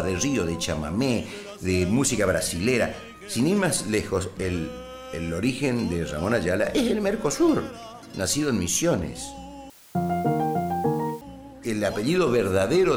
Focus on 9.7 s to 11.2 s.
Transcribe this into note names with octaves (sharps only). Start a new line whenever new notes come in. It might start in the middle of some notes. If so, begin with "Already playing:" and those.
F2 F5
F5
D#3 A#3 F5
G5
F2 F5
G5
D#3 A#3 G#5
A#5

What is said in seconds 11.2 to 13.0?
el apellido verdadero